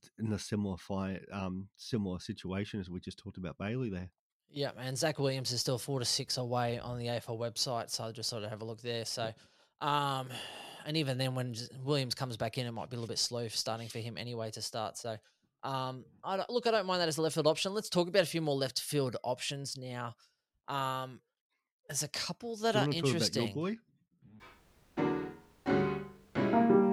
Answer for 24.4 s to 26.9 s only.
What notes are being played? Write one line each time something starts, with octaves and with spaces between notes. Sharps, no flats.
E2 D3 F#3 A#3 D4
D2 C#3 G3 C#4 F#4
C#2 B2 G3 C#4 E4
A#3
G3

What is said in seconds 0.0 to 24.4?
in the similar fi- um similar situation as we just talked about Bailey there. Yeah, and Zach Williams is still four to six away on the AFL website, so I just sort of have a look there. So, um, and even then, when Williams comes back in, it might be a little bit slow starting for him anyway to start. So, um, I look, I don't mind that as a left field option. Let's talk about a few more left field options now. Um, there's a couple that are wanna talk about your interesting.